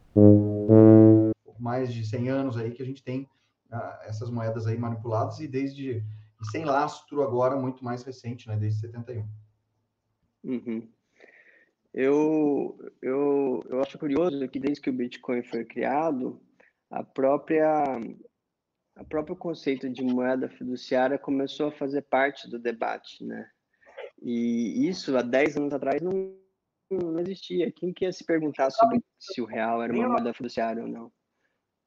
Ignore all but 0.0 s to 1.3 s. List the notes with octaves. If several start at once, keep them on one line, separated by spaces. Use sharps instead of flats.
G#2
A2